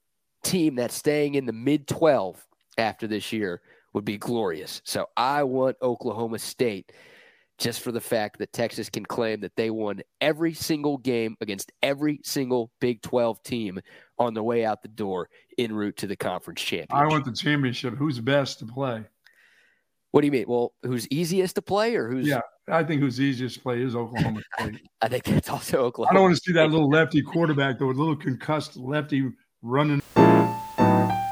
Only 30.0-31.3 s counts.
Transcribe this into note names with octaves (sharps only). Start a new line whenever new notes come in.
A#2 F3 G#3 C#4 E4 A5
A2 F#3 B3 D#4 A5
G5